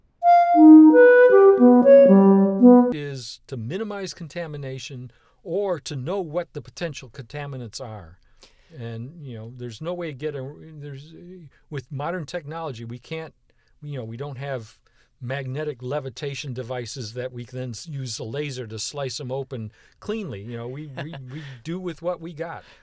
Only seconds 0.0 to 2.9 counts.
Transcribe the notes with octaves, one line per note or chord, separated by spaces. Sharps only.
F5
D#4
B4
G4
B3
C#5
G3
B3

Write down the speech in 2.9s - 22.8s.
is to minimize contamination or to know what the potential contaminants are. And you know, there's no way to get a there's with modern technology we can't you know we don't have magnetic levitation devices that we can then use a laser to slice them open cleanly. You know, we we, we do with what we got.